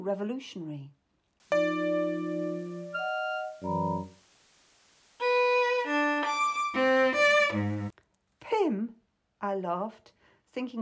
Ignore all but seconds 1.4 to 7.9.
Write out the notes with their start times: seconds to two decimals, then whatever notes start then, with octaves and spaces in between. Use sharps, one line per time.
1.52 F3 D#4 D5
2.94 D#5 F#5 F6
3.62 F#2 E3 D5 A#5 B5
5.21 B4
5.87 D4
6.24 D6
6.74 C4
7.15 D5
7.54 G#2